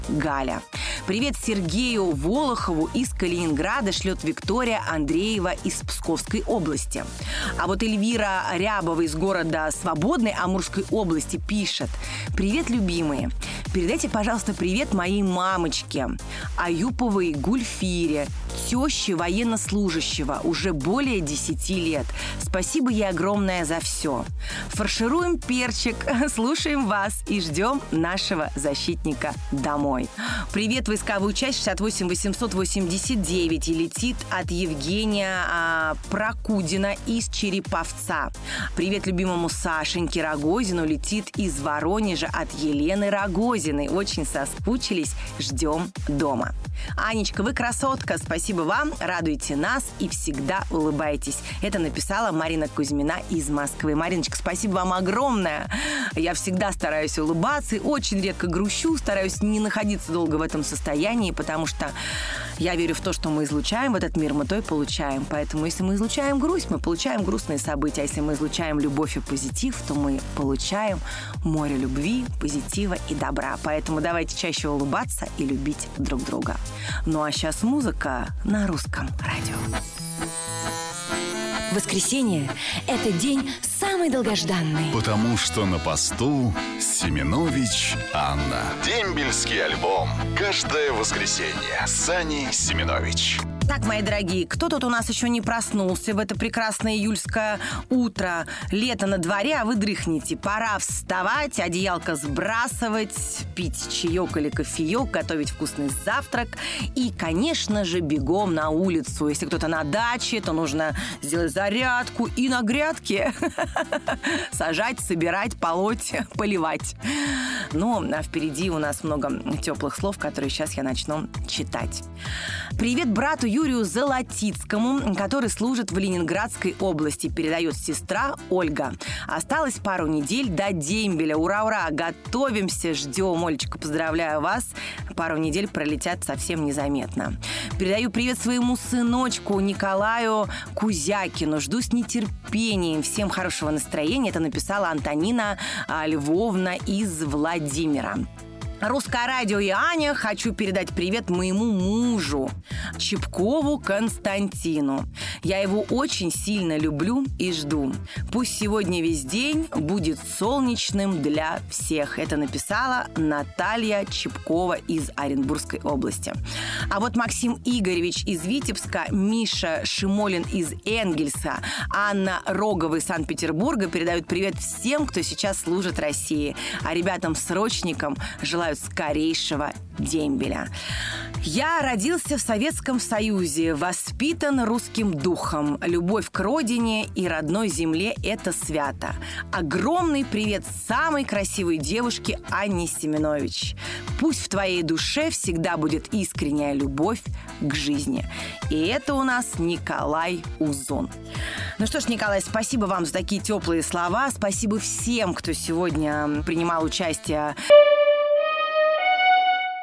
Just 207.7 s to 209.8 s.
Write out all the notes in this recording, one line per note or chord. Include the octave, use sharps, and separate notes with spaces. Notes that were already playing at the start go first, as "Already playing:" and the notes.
Already playing: D5
D#5
F#5